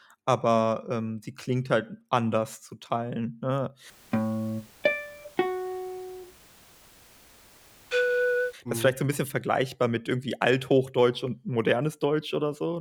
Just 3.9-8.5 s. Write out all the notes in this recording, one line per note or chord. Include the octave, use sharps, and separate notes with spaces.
A2
D5
F#4
B4